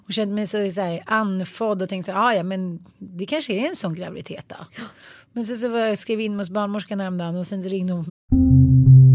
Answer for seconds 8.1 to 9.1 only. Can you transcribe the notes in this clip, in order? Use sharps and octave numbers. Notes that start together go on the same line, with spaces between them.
E2 C4
C3
C3
C3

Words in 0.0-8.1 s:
Och känt mig så, så här, andfådd och tänkt så här, "Ah, ja men det kanske är en sån graviditet då. Men sen så var jag skrev in hos barnmorskan häromdagen och sen ringde hon på